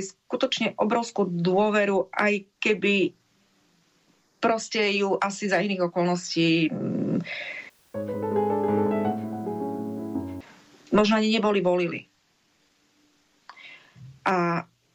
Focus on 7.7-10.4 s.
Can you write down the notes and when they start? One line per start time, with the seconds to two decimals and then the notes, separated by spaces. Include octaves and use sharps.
7.94 G#2 C#5
8.08 B4
8.14 G#2
8.22 A4
8.31 G#3
8.36 G#4
8.50 D4 A4
8.63 G#4
8.68 G#2
8.77 A4
8.86 G#2 E5
9.05 A2 F#5
9.23 E4
9.32 F#5
9.42 F#3 G#4
9.60 C#4 G#4
9.78 A2
9.97 E4
10.15 F#2